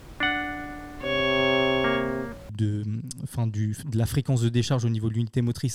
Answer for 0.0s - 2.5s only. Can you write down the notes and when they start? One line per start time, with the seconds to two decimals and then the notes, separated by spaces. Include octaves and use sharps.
0.20 D4 F#5
1.03 C3 C#5
1.84 A#3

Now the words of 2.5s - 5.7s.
de, enfin du, de la fréquence de décharge au niveau de l'unité motrice,